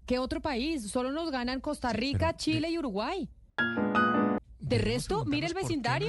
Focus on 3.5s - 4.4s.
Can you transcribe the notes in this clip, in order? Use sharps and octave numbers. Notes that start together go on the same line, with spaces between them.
A#2 F6 G#6
G#3 B3 D4
A#2 D#6 F#6
G#3 B3 D4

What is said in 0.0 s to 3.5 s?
¿Qué otro país? Solo nos ganan Costa Rica, Chile y Uruguay.